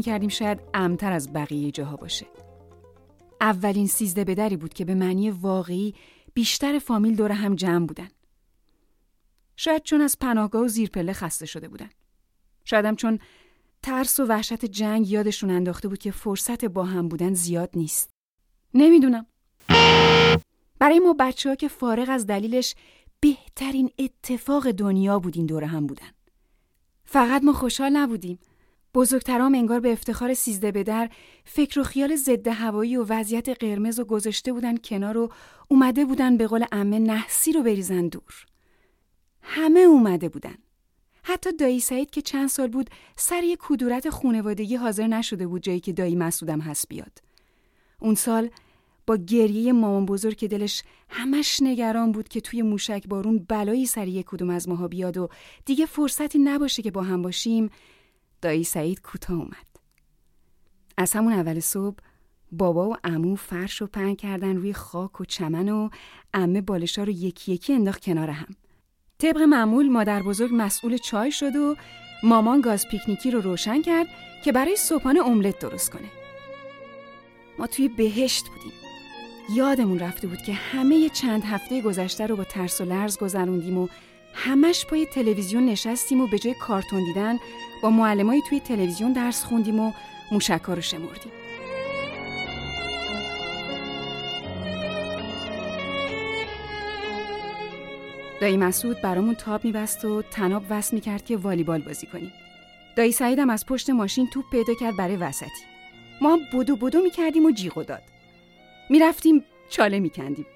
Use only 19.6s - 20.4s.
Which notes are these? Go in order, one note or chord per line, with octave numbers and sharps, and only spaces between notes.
E2 A#4